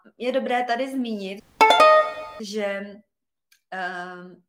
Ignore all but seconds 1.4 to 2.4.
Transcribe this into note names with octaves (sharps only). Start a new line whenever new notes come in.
A4
F5
D#5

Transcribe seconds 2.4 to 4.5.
že uh,